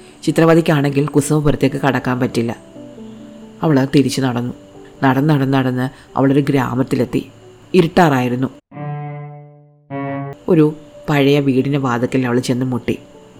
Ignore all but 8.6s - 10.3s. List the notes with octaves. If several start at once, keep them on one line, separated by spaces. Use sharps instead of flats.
D3
C#3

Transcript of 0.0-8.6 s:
ചിത്രവതിക്കാണെങ്കിൽ കുസുമപുരത്തേക്ക് കടക്കാൻ പറ്റില്ല. അവൾ തിരിച്ചു നടന്നു. നടന്ന് നടന്ന് നടന്ന് അവളൊരു ഗ്രാമത്തിലെത്തി. ഇരുട്ടാറായിരുന്നു.